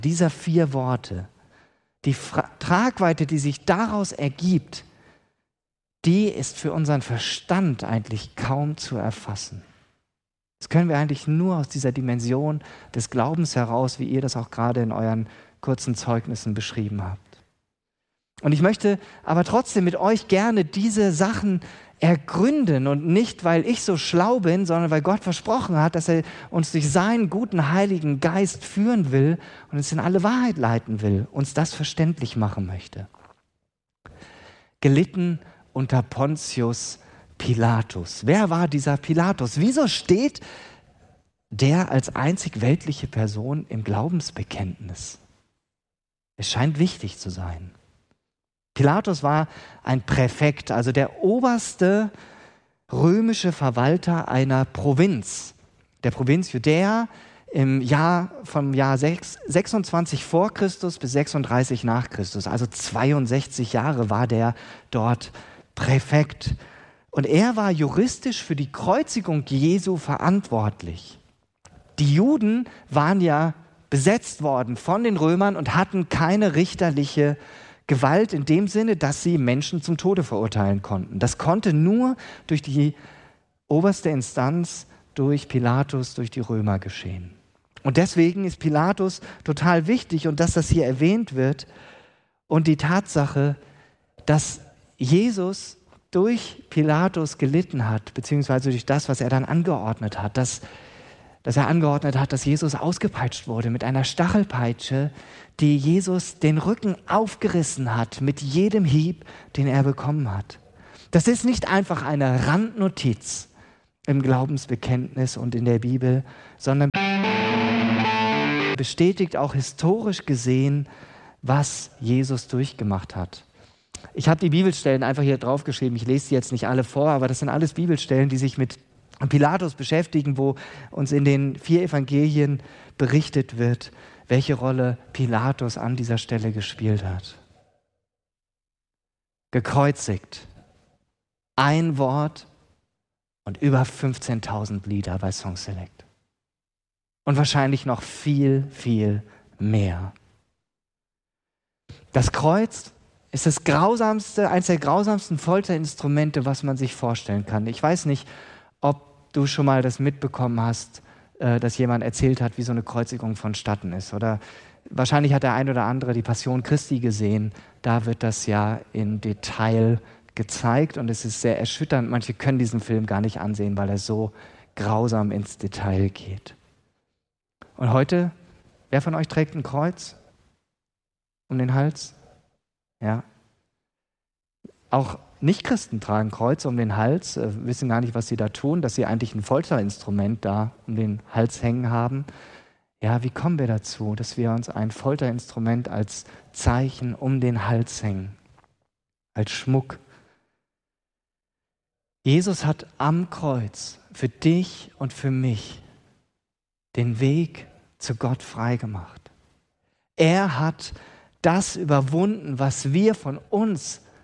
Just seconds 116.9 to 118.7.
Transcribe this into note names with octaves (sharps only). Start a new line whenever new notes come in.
G3 G4 G5
A2 A4 A5
A#3
A2
G5
A3 A4 A5
D3
G4